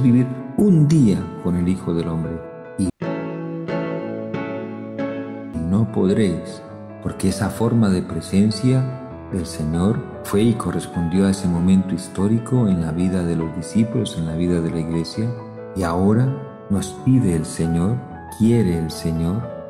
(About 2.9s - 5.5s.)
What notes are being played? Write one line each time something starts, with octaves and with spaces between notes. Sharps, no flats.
E3 F#3 A3 C#4
E3 F#3 A3 C#4
A2
A2 F#3 A3 C#4
F#3 A3 C#4